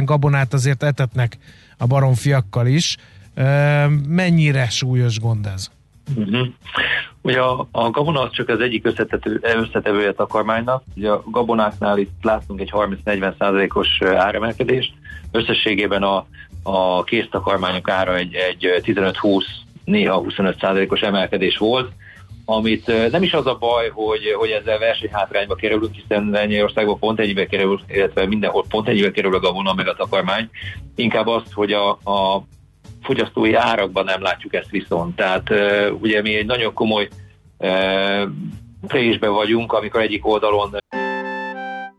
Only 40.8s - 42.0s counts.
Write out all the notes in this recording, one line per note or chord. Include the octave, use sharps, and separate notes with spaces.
G3 C4 A5
A5
G5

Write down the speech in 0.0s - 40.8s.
gabonát azért etetnek a baromfiakkal is. Mennyire súlyos gond ez? Uh-huh. Ugye a, a gabona az csak az egyik összetető, összetevője a takarmánynak. Ugye a gabonáknál itt látunk egy 30-40 százalékos áremelkedést. Összességében a, a késztakarmányok ára egy, egy 15-20, néha 25 százalékos emelkedés volt amit nem is az a baj, hogy, hogy ezzel versenyhátrányba kerülünk, hiszen Lengyelországban pont ennyibe kerül, illetve mindenhol pont ennyibe kerül a gabona meg a takarmány, inkább az, hogy a, a fogyasztói árakban nem látjuk ezt viszont. Tehát ugye mi egy nagyon komoly présbe vagyunk, amikor egyik oldalon